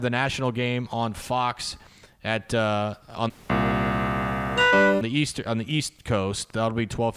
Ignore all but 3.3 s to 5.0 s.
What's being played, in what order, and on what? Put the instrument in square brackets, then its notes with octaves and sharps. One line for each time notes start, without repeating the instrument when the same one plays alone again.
[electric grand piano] C2 A#2
[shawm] B4 [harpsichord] A#5
[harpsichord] G3 [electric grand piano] D4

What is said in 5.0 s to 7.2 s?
the east on the East Coast. That'll be twelve